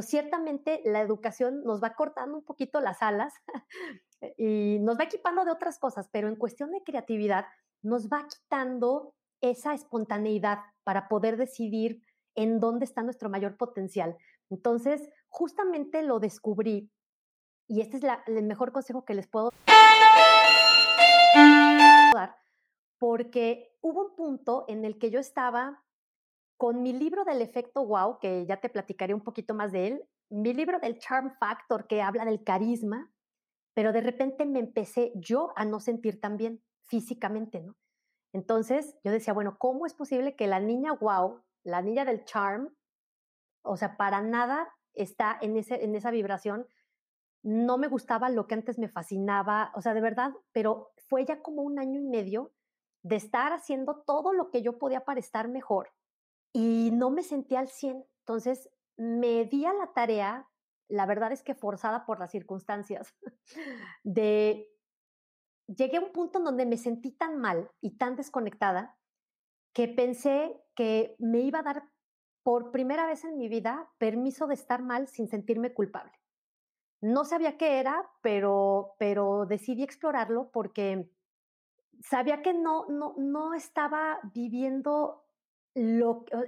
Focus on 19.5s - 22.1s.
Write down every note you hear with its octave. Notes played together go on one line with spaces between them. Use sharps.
A4
E5
F6
F5
D4
A5